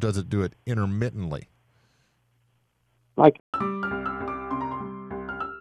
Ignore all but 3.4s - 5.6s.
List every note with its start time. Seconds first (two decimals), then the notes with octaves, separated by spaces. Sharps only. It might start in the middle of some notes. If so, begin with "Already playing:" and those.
3.54 E6
3.60 G3 D6
3.83 F6
3.91 C2
4.06 E6
4.20 C2
4.28 D6
4.51 C3 C6
4.61 A#5
4.71 C6
4.80 G3
5.10 C2
5.29 F6
5.40 E6